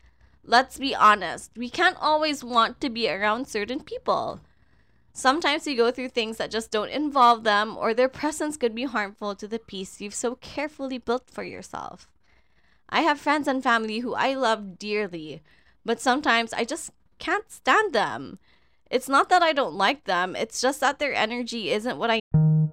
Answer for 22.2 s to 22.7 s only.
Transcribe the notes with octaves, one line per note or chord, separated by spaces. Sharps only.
D#3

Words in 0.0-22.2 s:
Let's be honest, we can't always want to be around certain people. Sometimes you go through things that just don't involve them, or their presence could be harmful to the peace you've so carefully built for yourself. I have friends and family who I love dearly, but sometimes I just can't stand them. It's not that I don't like them, it's just that their energy isn't what I